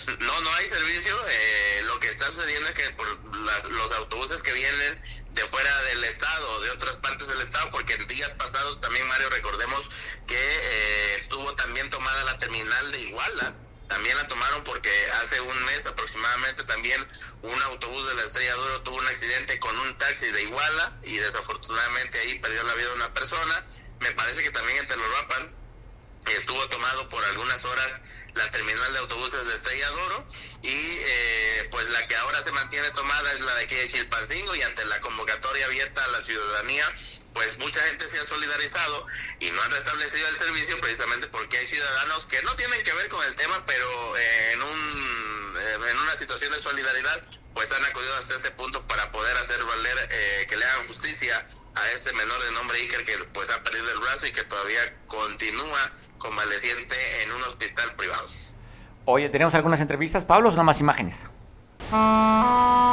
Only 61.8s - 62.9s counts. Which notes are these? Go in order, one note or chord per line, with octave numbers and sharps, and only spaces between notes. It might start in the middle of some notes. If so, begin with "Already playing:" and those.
A3
B3